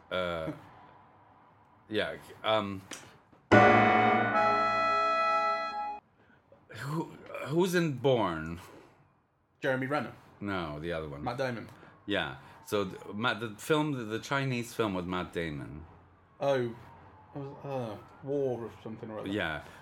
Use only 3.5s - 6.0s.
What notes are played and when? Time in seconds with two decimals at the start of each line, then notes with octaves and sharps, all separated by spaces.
3.52 A#1 A2 G#3 A#3 D5 F#5
4.34 E5 G#5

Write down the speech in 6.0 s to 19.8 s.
who, who's in Bourne? Jeremy Renner, No, the other one. Matt Damon. Yeah. So the, Matt, the film, the, the Chinese film with Matt Damon. Oh, it was, uh, War or something or other. Yeah,